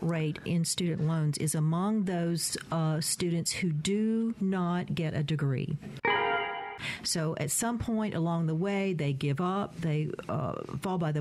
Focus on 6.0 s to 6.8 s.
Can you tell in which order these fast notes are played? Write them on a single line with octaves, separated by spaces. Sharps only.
A#4 G#4 B5 G5 F5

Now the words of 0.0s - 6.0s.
rate in student loans is among those uh, students who do not get a degree.